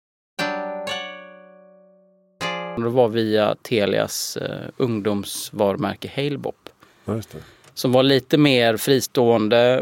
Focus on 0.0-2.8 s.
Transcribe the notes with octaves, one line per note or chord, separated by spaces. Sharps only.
F#3 G3 D4 G5
C#5 D5 F#5
F3 G#4 D5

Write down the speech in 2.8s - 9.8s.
Och det var via Telias eh, ungdomsvarumärke Halebop. Ja, som var lite mer fristående.